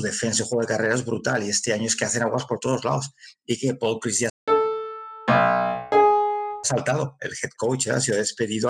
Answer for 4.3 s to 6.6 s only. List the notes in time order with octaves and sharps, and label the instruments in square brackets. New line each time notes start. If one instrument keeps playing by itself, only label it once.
[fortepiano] A4
B1
G#4